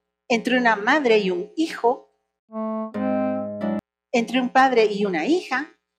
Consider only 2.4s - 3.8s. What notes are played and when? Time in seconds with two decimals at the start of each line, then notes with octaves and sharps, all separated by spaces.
2.51 A3
2.94 G#2 C4
3.61 F#3 G#3 D4 E4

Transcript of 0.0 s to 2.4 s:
entre una madre y un hijo,